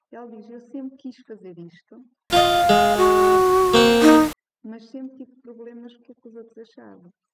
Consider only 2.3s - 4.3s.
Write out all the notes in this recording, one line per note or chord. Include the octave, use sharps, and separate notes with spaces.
F4 D#5 F5
G#3
F#4
A#3 C4 F#5
D#4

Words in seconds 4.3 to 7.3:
mas sempre tive problemas com o que os outros achavam.